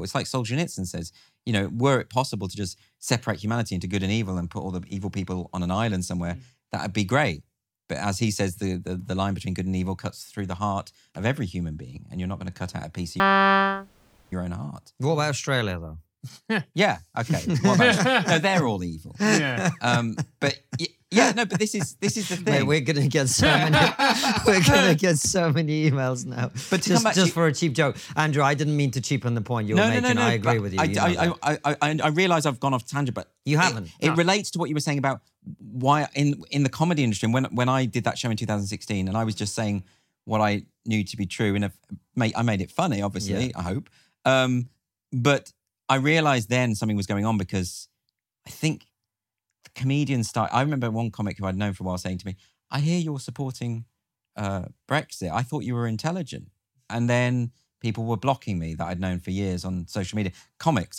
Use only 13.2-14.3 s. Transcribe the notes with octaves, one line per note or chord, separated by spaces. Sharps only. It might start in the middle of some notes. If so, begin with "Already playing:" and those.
Already playing: G3